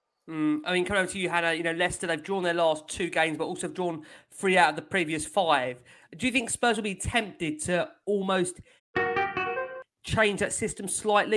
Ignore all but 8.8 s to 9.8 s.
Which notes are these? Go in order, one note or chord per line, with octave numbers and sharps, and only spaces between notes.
F#4 A#4
G4
F#4
A#4
C5